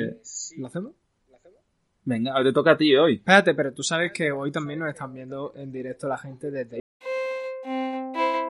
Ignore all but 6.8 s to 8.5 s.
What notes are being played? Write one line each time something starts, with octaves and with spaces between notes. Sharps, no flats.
C5
C4
E4 C5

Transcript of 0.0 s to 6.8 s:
que... ¿Lo hacemos? Venga, te toca a ti hoy. Espérate, pero tú sabes que hoy también nos están viendo en directo la gente desde